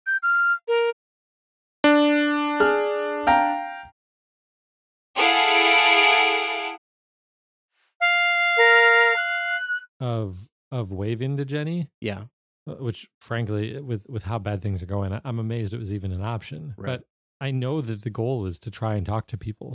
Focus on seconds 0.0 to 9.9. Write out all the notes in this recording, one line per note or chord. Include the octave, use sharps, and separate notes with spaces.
G6
F6
A#4
D4
G#4 F6
F5 G5 A#5
E4 G#4 A4 F5 F#5 D7
F5
A#4
F#6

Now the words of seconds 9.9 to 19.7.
of of waving to Jenny, Yeah, uh, which frankly, with with how bad things are going, I'm amazed it was even an option. Right. But I know that the goal is to try and talk to people,